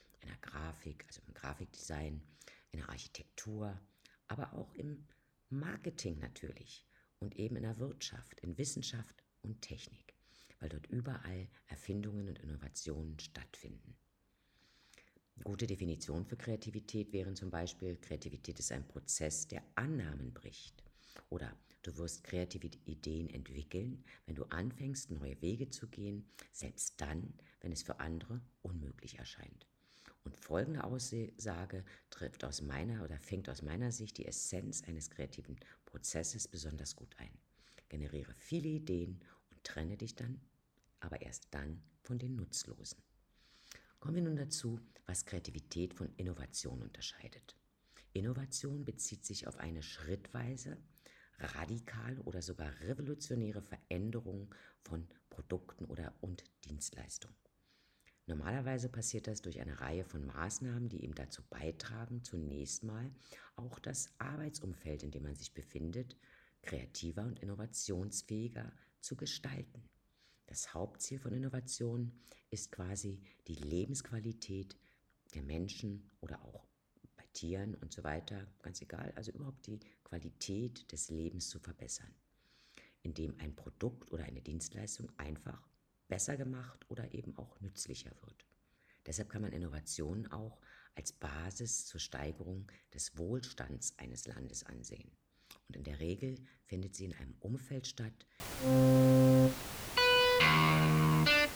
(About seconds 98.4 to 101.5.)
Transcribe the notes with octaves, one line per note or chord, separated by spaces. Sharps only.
C3 C4
B4
D#2
D4